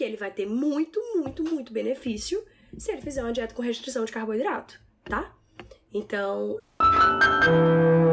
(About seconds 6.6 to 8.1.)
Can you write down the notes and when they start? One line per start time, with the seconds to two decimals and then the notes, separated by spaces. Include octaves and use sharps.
6.80 E6
6.96 E6
7.01 F#6
7.21 G6
7.42 E3 G6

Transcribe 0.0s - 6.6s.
ele vai ter muito, muito, muito benefício se ele fizer uma dieta com restrição de carboidrato, tá? Então,